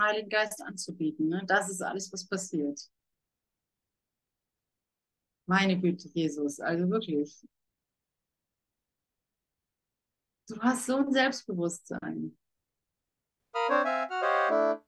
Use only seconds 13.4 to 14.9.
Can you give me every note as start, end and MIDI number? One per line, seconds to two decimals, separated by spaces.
13.55 13.67 70
13.55 13.67 77
13.55 13.67 83
13.55 13.67 87
13.55 13.67 89
13.69 13.82 60
13.69 13.82 62
13.69 13.82 72
13.69 13.82 73
13.85 14.03 60
13.85 14.03 76
13.85 14.03 77
13.85 14.03 80
14.10 14.22 66
14.10 14.22 78
14.10 14.22 89
14.22 14.49 67
14.22 14.49 72
14.22 14.49 73
14.22 14.49 75
14.22 14.49 77
14.22 14.49 78
14.50 14.71 57
14.50 14.71 62
14.50 14.71 64